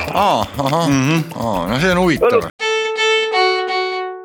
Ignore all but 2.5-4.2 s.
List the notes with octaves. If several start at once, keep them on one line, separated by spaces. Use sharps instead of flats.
A4
A4
F#4
F#4